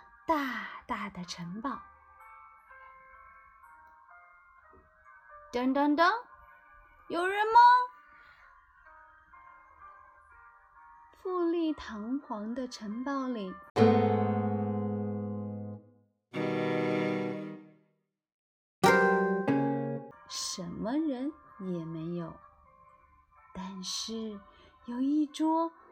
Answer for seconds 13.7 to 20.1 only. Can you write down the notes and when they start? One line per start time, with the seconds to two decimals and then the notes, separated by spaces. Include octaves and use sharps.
13.76 G#2 G#3 A3 B3
16.34 B2 D#3 G3
18.84 F#3 G3 G4 A#4 C5
19.48 C#3 A#3 C#4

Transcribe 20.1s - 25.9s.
什么人也没有。但是有一桌